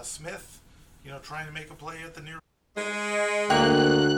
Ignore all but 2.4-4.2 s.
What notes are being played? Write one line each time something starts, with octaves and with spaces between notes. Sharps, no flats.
G#3
D2 A#3 A#4 G5 F#6